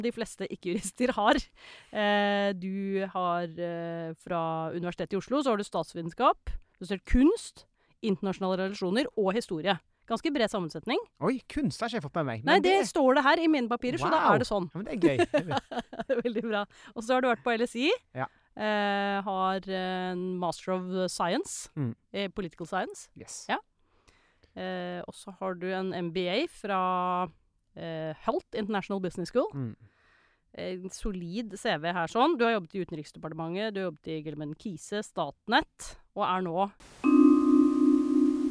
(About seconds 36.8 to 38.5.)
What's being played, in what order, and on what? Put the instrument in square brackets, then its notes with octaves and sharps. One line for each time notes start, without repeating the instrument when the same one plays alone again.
[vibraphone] C4 D4 D#4 F4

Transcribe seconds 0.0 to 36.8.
de fleste ikke-jurister har. Eh, du har eh, fra Universitetet i Oslo, så har du statsvitenskap, du har studert kunst, internasjonale relasjoner og historie. Ganske bred sammensetning. Oi, kunst har ikke jeg fått med meg. Nei, det, det står det her i mine papirer, så da er det sånn. Ja, men det er gøy. Veldig bra. Og så har du vært på LSI. Ja. Eh, har en master of science, Mm. political science. Yes. Ja. Eh, og så har du en MBA fra eh, Health International Business School. Mm. En solid CV her sånn. Du har jobbet i Utenriksdepartementet, du har jobbet i Gelman Kise, Statnett, og er nå